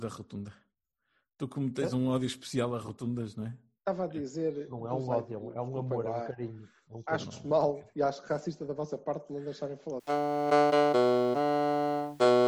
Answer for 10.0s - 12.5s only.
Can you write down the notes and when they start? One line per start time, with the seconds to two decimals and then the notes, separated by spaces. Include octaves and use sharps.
10.08 D3
10.51 D3
10.72 D3
10.94 B2
11.35 D3
12.20 B2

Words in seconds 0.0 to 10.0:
da rotunda. Tu como tens um ódio especial a rotundas, não é? Estava a dizer. Não é um ódio, é um- é amor, é um carinho. é um Acho carinho. mal e acho racista da vossa parte não deixarem falar